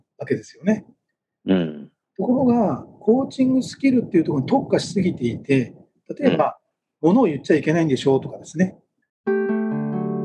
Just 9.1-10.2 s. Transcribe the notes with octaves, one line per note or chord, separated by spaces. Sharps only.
A3 G4
A3
D3
F#3